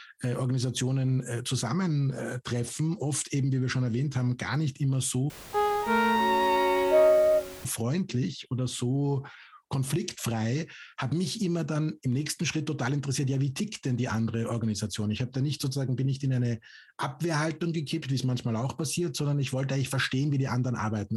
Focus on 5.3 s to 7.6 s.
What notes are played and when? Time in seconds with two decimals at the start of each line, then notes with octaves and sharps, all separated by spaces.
5.54 G#4
5.86 A3 A#4 A#5
6.19 C#4 F#4
6.91 D#5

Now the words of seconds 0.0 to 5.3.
äh, Organisationen äh, zusammentreffen, oft eben, wie wir schon erwähnt haben, gar nicht immer so